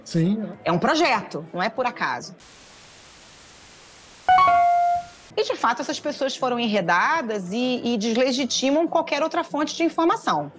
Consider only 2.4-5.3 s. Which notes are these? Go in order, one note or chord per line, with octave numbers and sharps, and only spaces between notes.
F#5
C#6
F5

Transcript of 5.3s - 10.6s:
E de fato essas pessoas foram enredadas e, e deslegitimam qualquer outra fonte de informação.